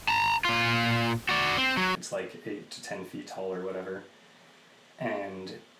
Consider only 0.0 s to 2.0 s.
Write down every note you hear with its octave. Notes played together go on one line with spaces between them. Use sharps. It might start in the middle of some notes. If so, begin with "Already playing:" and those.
A5 A#5
A#2 F4
F#4 D5
C4
F#3